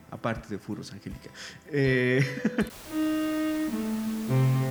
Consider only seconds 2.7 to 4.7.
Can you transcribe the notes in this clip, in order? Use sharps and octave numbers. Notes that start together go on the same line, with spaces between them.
D#4
A3
C3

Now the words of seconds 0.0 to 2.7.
Aparte de Furros, Angélica.